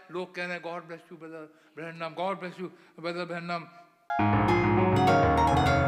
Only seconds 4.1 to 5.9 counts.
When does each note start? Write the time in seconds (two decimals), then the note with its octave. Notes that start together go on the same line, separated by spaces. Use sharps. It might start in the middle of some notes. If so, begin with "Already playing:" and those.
Already playing: F5 G#5
4.19 G#2
4.33 A#1
4.48 F3 G#5 C6
4.63 G#2
4.77 F#3
4.93 C#3 F#5
5.07 D#3 C#5 F5
5.23 D#2
5.37 D#2 A#5
5.47 F1 G#5
5.57 F#5
5.66 C#5 F5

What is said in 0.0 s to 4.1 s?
लोग कह रहे हैं God bless you brother Branham God bless you brother Branham